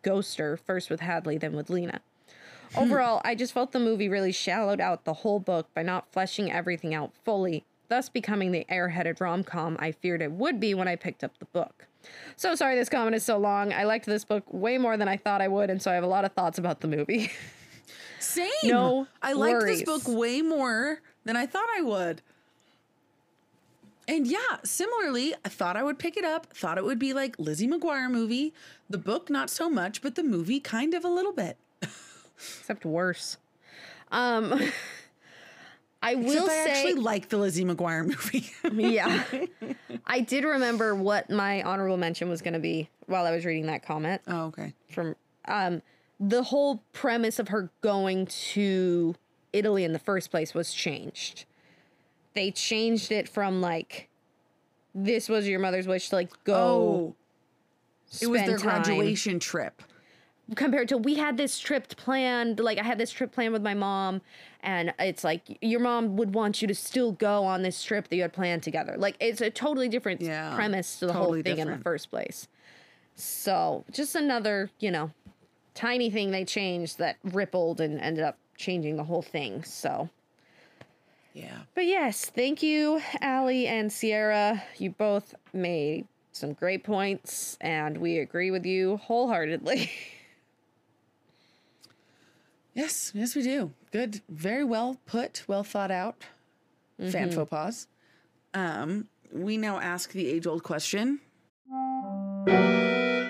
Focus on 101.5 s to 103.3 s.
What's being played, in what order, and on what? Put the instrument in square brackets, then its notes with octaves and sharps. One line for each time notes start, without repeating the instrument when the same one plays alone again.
[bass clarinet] C4
G3
[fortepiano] F#3 G3 F#5 [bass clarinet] A#3 [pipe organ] A#4 B4 E5
[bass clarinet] B3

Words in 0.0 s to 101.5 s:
ghoster, first with Hadley, then with Lena. Hmm. Overall, I just felt the movie really shallowed out the whole book by not fleshing everything out fully, thus becoming the airheaded rom com I feared it would be when I picked up the book. So sorry this comment is so long. I liked this book way more than I thought I would, and so I have a lot of thoughts about the movie. Same. No I liked this book way more than I thought I would. And yeah, similarly, I thought I would pick it up, thought it would be like Lizzie McGuire movie. The book not so much, but the movie kind of a little bit. Except worse. Um I will Except I say actually like the Lizzie McGuire movie. Yeah. I did remember what my honorable mention was gonna be while I was reading that comment. oh, okay. from um the whole premise of her going to Italy in the first place was changed. They changed it from like this was your mother's wish to like go Oh, it was their time. graduation trip. Compared to we had this trip planned like I had this trip planned with my mom and it's like your mom would want you to still go on this trip that you had planned together. Like it's a totally different Yeah, premise to the totally whole thing in the first place. So, just another, you know, tiny thing they changed that rippled and ended up changing the whole thing. So, Yeah. but yes, thank you, Allie and Sierra. You both made some great points, and we agree with you wholeheartedly. Yes, yes, we do. Good, very well put, well thought out. Fan faux pas. Um, we now ask the age old question